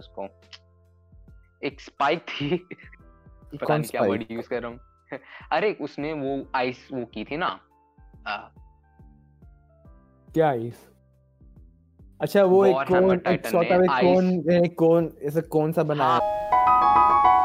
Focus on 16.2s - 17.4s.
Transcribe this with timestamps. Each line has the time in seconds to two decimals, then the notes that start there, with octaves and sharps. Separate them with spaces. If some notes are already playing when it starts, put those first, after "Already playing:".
Already playing: D#5 G#5
16.52 F#5 B5
16.67 B5 D#6
16.81 G#5 C#6
16.96 B5 D#6
17.10 G#5 C#6
17.24 F#5 B5